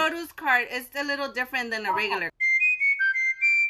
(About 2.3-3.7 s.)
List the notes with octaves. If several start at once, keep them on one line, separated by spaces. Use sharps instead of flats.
C7
D#7
C#7
G6
C7
D7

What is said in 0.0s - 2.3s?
a produce cart. It's a little different than a regular